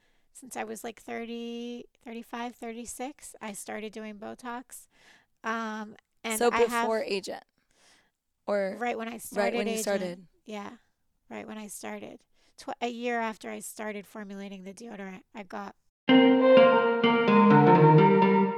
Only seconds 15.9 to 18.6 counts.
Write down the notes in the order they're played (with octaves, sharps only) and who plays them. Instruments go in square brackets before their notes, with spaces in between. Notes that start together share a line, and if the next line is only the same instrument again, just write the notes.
[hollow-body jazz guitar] C4 [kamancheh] A#4
[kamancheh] C5
[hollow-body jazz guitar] A#3
[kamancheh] A#4
[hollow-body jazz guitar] A#3 [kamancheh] A#4
[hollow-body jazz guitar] G#3
D3
F3
D#3
G3
G3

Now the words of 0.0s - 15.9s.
Since I was like 30, 35, 36, I started doing Botox. Um, and so I before have, agent, or right when I started, right when you Agent. started. Yeah. Right when I started. Tw- a year after I started formulating the deodorant, I got